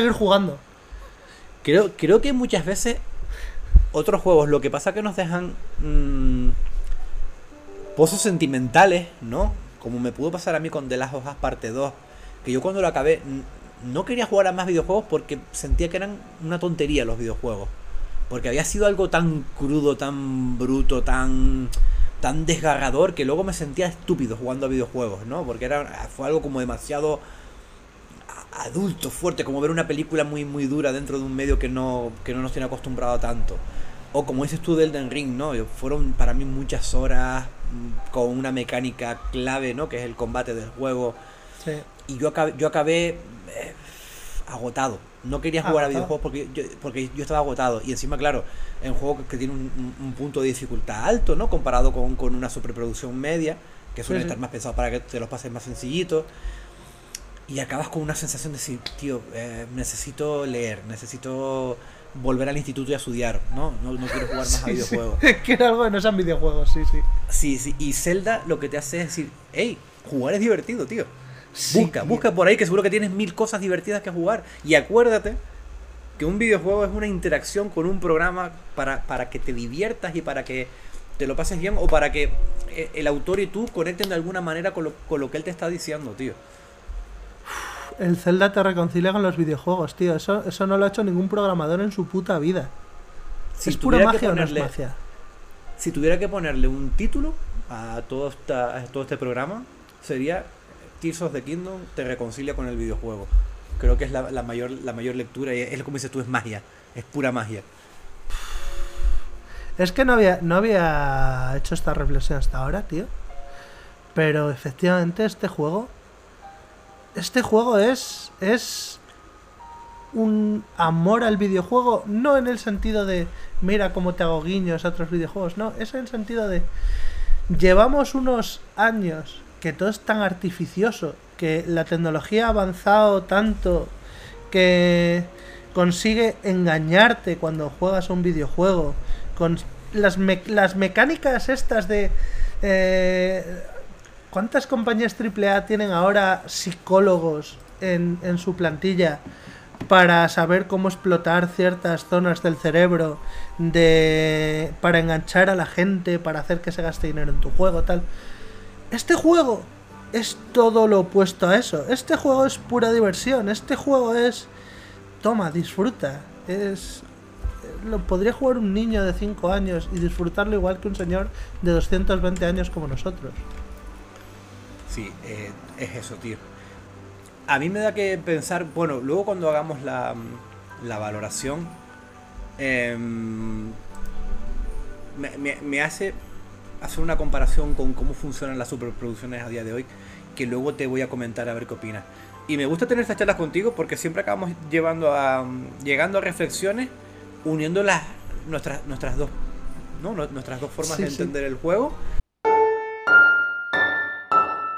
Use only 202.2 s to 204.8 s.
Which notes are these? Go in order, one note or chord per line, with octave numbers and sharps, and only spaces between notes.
A4
F6
A6
E6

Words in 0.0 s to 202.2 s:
seguir jugando. Creo, creo que muchas veces otros juegos lo que pasa que nos dejan mm, pozos sentimentales, ¿no? Como me pudo pasar a mí con The Last of Us Parte 2, que yo cuando lo acabé no quería jugar a más videojuegos porque sentía que eran una tontería los videojuegos. Porque había sido algo tan crudo, tan bruto, tan tan desgarrador que luego me sentía estúpido jugando a videojuegos, ¿no? Porque era fue algo como demasiado adulto, fuerte, como ver una película muy muy dura dentro de un medio que no que no nos tiene acostumbrado tanto. O como dices tú del Elden Ring, ¿no? Fueron para mí muchas horas mm, con una mecánica clave, ¿no? Que es el combate del juego. Sí. Y yo acabé, yo acabé eh, agotado. No quería jugar Agotado. a videojuegos porque yo, porque yo estaba agotado. Y encima, claro, en un juego que- tiene un, un- un punto de dificultad alto, ¿no? Comparado con, con una superproducción media, que suele Sí, sí. estar más pensado para que te los pases más sencillitos. Y acabas con una sensación de decir, tío, eh, necesito leer, necesito volver al instituto y a estudiar, ¿no? No, no quiero jugar más a Sí, sí. videojuegos. Quiero algo que no sean videojuegos, sí, sí. Sí, sí. Y Zelda lo que te hace es decir, hey, jugar es divertido, tío. Sí, busca, busca por ahí que seguro que tienes mil cosas divertidas que jugar. Y acuérdate que un videojuego es una interacción con un programa para, para que te diviertas y para que te lo pases bien o para que eh, el autor y tú conecten de alguna manera con lo, con lo que él te está diciendo, tío. El Zelda te reconcilia con los videojuegos, tío. Eso, eso no lo ha hecho ningún programador en su puta vida. Si ¿Es pura magia o no es ponerle- magia? Si tuviera que ponerle un título a todo, esta, a todo este programa, sería Tears of the Kingdom te reconcilia con el videojuego. Creo que es la, mayor, la mayor lectura y es como dices tú, es magia, es pura magia. Es que no había, no había hecho esta reflexión hasta ahora, tío. Pero efectivamente este juego... Este juego es... Es un amor al videojuego, no en el sentido de mira cómo te hago guiños a otros videojuegos, no, es en el sentido de llevamos unos años que todo es tan artificioso, que la tecnología ha avanzado tanto que consigue engañarte cuando juegas un videojuego, con las, las mecánicas estas de... eh, ¿Cuántas compañías AAA tienen ahora psicólogos en, en su plantilla para saber cómo explotar ciertas zonas del cerebro de para enganchar a la gente, para hacer que se gaste dinero en tu juego, tal? Este juego es todo lo opuesto a eso. Este juego es pura diversión. Este juego es toma, disfruta. Es lo podría jugar un niño de 5 años y disfrutarlo igual que un señor de 220 años como nosotros. Sí, eh, es eso, tío. A mí me da que pensar, bueno, luego cuando hagamos la, la valoración, em, me hace hacer una comparación con cómo funcionan las superproducciones a día de hoy, que luego te voy a comentar a ver qué opinas. Y me gusta tener estas charlas contigo porque siempre acabamos llevando a, llegando a reflexiones, uniendo las, nuestras, nuestras dos ¿no? Nu- nuestras dos formas Sí, de sí. entender el juego.